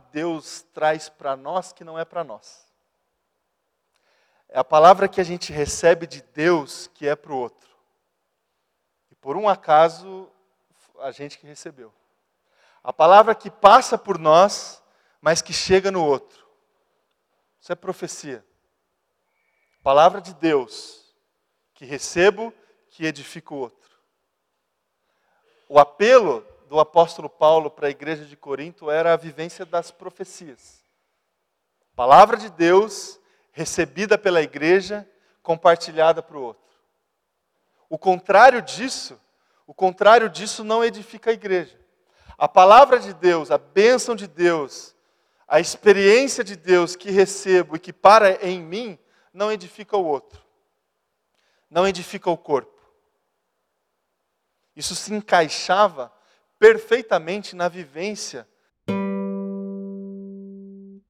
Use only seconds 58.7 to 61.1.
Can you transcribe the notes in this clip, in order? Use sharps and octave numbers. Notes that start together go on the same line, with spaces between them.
G3 B4